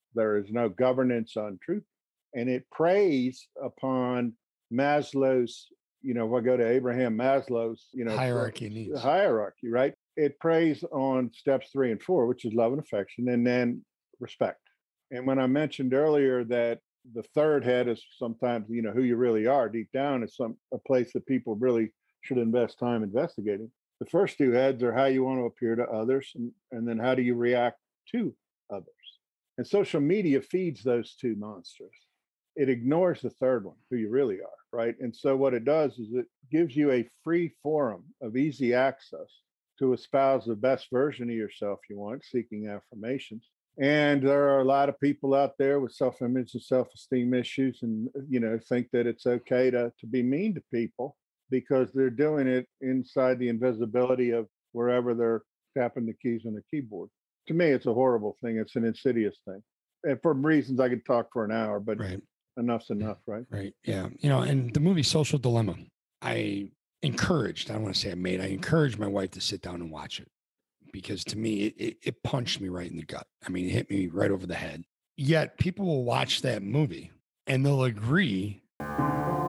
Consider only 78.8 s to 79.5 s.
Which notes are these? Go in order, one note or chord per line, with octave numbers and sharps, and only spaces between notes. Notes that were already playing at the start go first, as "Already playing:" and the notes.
Already playing: D2
D3
F3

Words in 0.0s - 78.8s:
There is no governance on truth. And it preys upon Maslow's, you know, if I go to Abraham Maslow's, you know, hierarchy needs. Hierarchy, right? It preys on steps three and four, which is love and affection, and then respect. And when I mentioned earlier that the third head is sometimes, you know, who you really are deep down is some a place that people really should invest time investigating. The first two heads are how you want to appear to others, and, and then how do you react to others. And social media feeds those two monsters. It ignores the third one, who you really are, right? And so what it does is it gives you a free forum of easy access to espouse the best version of yourself you want, seeking affirmations. And there are a lot of people out there with self-image and self-esteem issues, and you know, think that it's okay to to be mean to people because they're doing it inside the invisibility of wherever they're tapping the keys on the keyboard. To me, it's a horrible thing. It's an insidious thing. And for reasons I could talk for an hour, but right. enough's enough, right? Right. Yeah. You know, and the movie Social Dilemma, I encouraged. I don't want to say I made. I encouraged my wife to sit down and watch it because to me it, it, punched me right in the gut. I mean, it hit me right over the head. Yet people will watch that movie and they'll agree